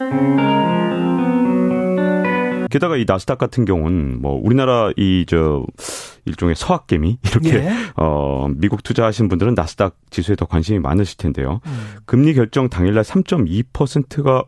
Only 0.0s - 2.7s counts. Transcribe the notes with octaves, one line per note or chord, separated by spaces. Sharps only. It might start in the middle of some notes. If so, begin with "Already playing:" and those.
Already playing: C4
C#3
G#3 A#4
F3
C4
B3
F#3
F#3
D4
B3 B4
F#3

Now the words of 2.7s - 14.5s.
게다가 이 나스닥 같은 경우는 뭐 우리나라 이저 일종의 서학개미 이렇게 예. 어 미국 투자하신 분들은 나스닥 지수에 더 관심이 많으실 텐데요. 음. 금리 결정 당일날 3.2%가